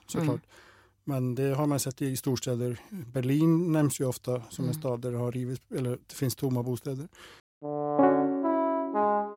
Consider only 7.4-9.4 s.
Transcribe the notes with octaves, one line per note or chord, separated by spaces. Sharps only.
D3
C#4 F#4
E4
G#3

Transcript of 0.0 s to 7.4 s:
såklart. Mm. Men det har man sett i storstäder. Berlin nämns ju ofta som mm. en stad där det har rivits, eller det finns tomma bostäder.